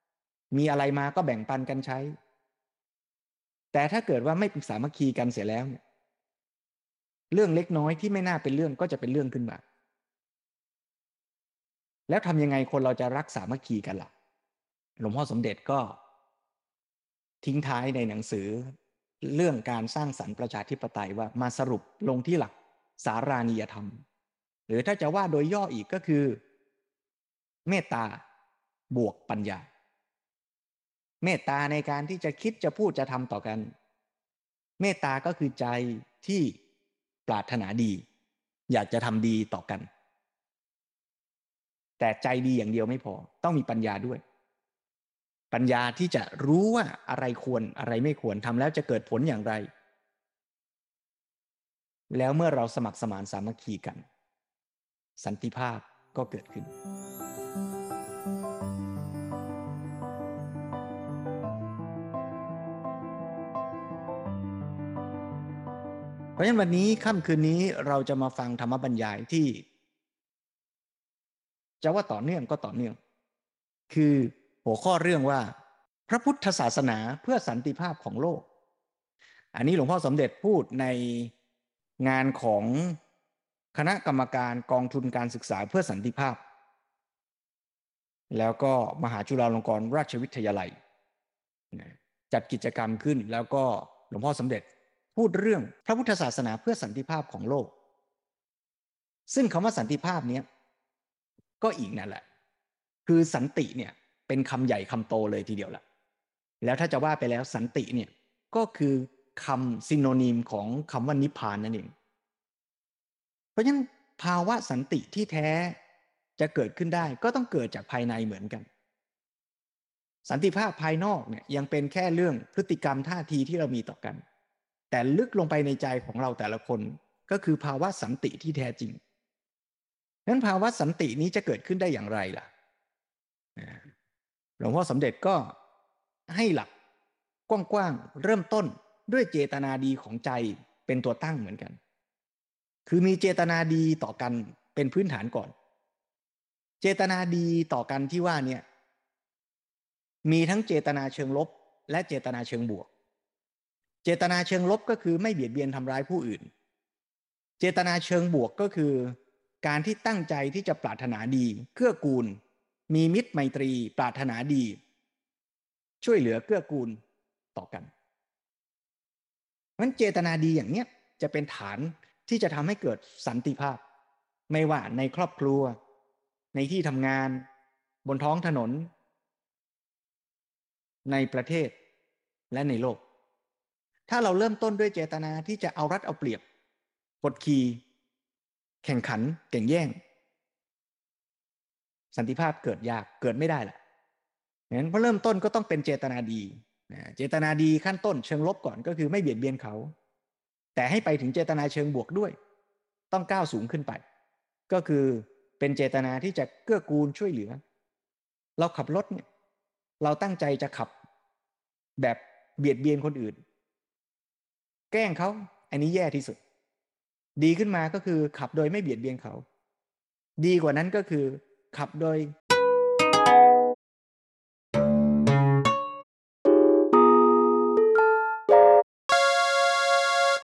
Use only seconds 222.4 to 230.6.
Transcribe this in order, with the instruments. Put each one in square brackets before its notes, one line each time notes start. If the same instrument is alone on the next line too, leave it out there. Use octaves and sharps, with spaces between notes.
[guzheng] B4
D#4
G#4
B3
[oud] D2
C#3
C#5
[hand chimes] D#4 F4 G4 G#4 C#5
B3 F4 G#4 A#5 D#6
A4
A5 F6
G#4 C5 D5 F5 A#5
[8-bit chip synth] C#5 F5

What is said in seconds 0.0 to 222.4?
มีอะไรมาก็แบ่งปันกันใช้แต่ถ้าเกิดว่าไม่ปรึกษามัคคีกันเสียแล้วเนี่ยเรื่องเล็กน้อยที่ไม่น่าเป็นเรื่องก็จะเป็นเรื่องขึ้นมาแล้วทำยังไงคนเราจะรักษามัคคีกันละ่ะหลวงพ่อสมเด็จก็ทิ้งท้ายในหนังสือเรื่องการสร้างสรรค์ประชาธิปไตยว่ามาสรุปลงที่หลักสารานิยธรรมหรือถ้าจะว่าโดยย่ออีกก็คือเมตตาบวกปัญญาเมตตาในการที่จะคิดจะพูดจะทำต่อกันเมตตาก็คือใจที่ปรารถนาดีอยากจะทำดีต่อกันแต่ใจดีอย่างเดียวไม่พอต้องมีปัญญาด้วยปัญญาที่จะรู้ว่าอะไรควรอะไรไม่ควรทำแล้วจะเกิดผลอย่างไรแล้วเมื่อเราสมัครสมานสามัคคีกันสันติภาพก็เกิดขึ้นเพราะฉะนั้นวันนี้ค่ำคืนนี้เราจะมาฟังธรรมบรรยายที่จะว่าต่อเนื่องก็ต่อเนื่องคือหัวข้อเรื่องว่าพระพุทธศาสนาเพื่อสันติภาพของโลกอันนี้หลวงพ่อสมเด็จพูดในงานของคณะกรรมการกองทุนการศึกษาเพื่อสันติภาพแล้วก็มหาจุฬาลงกรณราชวิทยาลัยจัดกิจกรรมขึ้นแล้วก็หลวงพ่อสมเด็จพูดเรื่องพระพุทธศาสนาเพื่อสันติภาพของโลกซึ่งคำว่าสันติภาพเนี้ยก็อีกนั่นแหละคือสันติเนี่ยเป็นคำใหญ่คำโตเลยทีเดียวละแล้วถ้าจะว่าไปแล้วสันติเนี่ยก็คือคำซินโนนิมของคำว่านิพพานนั่นเองเพราะฉะนั้นภาวะสันติที่แท้จะเกิดขึ้นได้ก็ต้องเกิดจากภายในเหมือนกันสันติภาพภายนอกเนี่ยยังเป็นแค่เรื่องพฤติกรรมท่าทีที่เรามีต่อกันแต่ลึกลงไปในใจของเราแต่ละคนก็คือภาวะสันติที่แท้จริงนั้นภาวะสันตินี้จะเกิดขึ้นได้อย่างไรล่ะลวงพ่อสมเด็จก็ให้หลักกว้างๆเริ่มต้นด้วยเจตนาดีของใจเป็นตัวตั้งเหมือนกันคือมีเจตนาดีต่อกันเป็นพื้นฐานก่อนเจตนาดีต่อกันที่ว่าเนี่ยมีทั้งเจตนาเชิงลบและเจตนาเชิงบวกเจตนาเชิงลบก็คือไม่เบียดเบียนทำร้ายผู้อื่นเจตนาเชิงบวกก็คือการที่ตั้งใจที่จะปรารถนาดีเกื้อกูลมีมิตรไมตรีปรารถนาดีช่วยเหลือเกื้อกูลต่อกันนั้นเจตนาดีอย่างเนี้ยจะเป็นฐานที่จะทำให้เกิดสันติภาพไม่ว่าในครอบครัวในที่ทำงานบนท้องถนนในประเทศและในโลกถ้าเราเริ่มต้นด้วยเจตนาที่จะเอารัดเอาเปรียบกดขี่แข่งขันเก่งแย่งสันติภาพเกิดยากเกิดไม่ได้ละงั้นพอเริ่มต้นก็ต้องเป็นเจตนาดีเจตนาดีขั้นต้นเชิงลบก่อนก็คือไม่เบียดเบียนเขาแต่ให้ไปถึงเจตนาเชิงบวกด้วยต้องก้าวสูงขึ้นไปก็คือเป็นเจตนาที่จะเกื้อกูลช่วยเหลือเราขับรถเนี่ยเราตั้งใจจะขับแบบเบียดเบียนคนอื่นแกล้งเขาอันนี้แย่ที่สุดดีขึ้นมาก็คือขับโดยไม่เบียดเบียนเขาดีกว่านั้นก็คือขับโดย